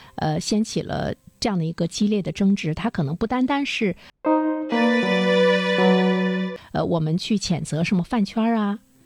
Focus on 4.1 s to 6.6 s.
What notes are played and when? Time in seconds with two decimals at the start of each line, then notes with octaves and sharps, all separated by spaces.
4.25 D#4 C5
4.72 A#3 B4 D5 A6
5.03 F#3
5.78 F#3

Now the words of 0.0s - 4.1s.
呃，掀起了。这样的一个激烈的争执，它可能不单单是